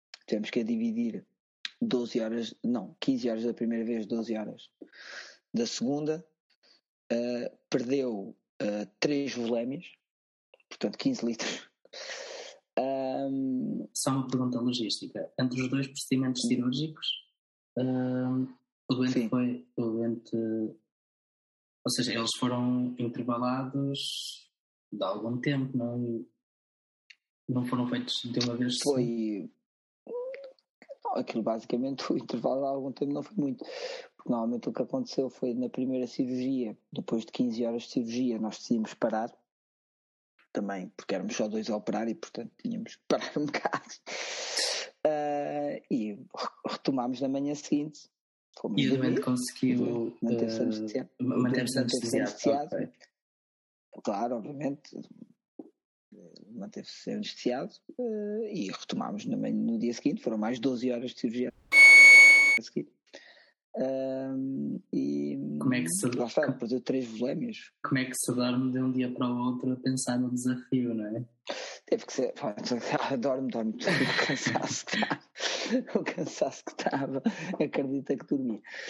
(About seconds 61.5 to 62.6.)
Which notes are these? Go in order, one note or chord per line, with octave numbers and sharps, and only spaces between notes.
C#7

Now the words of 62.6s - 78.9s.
a seguir. Uh, e como é que se lá está, perdeu três volémias. Como é que se dorme de um dia para o outro a pensar no desafio, não é? Teve que ser, dorme, dorme, o cansaço que estava, o cansaço que estava, acredita que dormia.